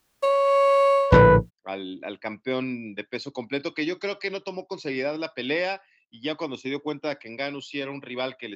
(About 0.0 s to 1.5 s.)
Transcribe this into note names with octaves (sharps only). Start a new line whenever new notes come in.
C#5
A#1 A2 D3 B4